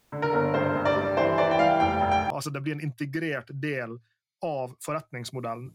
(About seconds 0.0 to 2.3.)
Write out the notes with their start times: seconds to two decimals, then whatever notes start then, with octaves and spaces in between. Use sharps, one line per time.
0.12 D3
0.22 A#4
0.33 G1
0.54 G2 C5
0.75 G2
0.85 D5
0.96 G3
1.17 E3 C5
1.38 E3 D5
1.51 G5
1.58 G3 F5
1.80 F1 G5
2.01 F1
2.11 G5